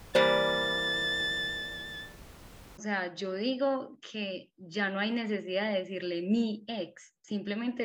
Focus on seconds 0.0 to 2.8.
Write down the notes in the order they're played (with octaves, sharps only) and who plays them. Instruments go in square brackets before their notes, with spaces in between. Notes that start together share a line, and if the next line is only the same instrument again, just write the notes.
[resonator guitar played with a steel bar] E3 G3 A#3 [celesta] C5 [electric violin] A6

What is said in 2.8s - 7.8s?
sea, yo digo que ya no hay necesidad de decirle mi ex, simplemente